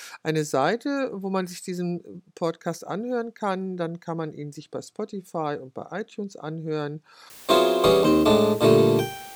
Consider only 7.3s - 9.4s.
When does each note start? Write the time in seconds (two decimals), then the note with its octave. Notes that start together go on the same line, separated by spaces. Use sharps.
7.49 F#3 B3 C4 E4 F4 G#4
7.84 E3 G3 B3 C#4 G#4
8.03 D#2 C4
8.26 A2 G#3 D4
8.61 A#2 D3 G3 A3
8.99 G5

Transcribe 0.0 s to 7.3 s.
eine Seite, wo man sich diesen Podcast anhören kann. Dann kann man ihn sich bei Spotify und bei iTunes anhören.